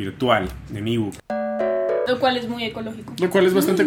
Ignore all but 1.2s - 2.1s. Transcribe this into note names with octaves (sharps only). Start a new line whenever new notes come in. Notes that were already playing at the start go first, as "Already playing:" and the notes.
A3 D5 F#5
F#4 C#5 E5
A4 B4 D5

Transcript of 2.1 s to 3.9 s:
Lo cual es muy ecológico. Lo cual es bastante mm.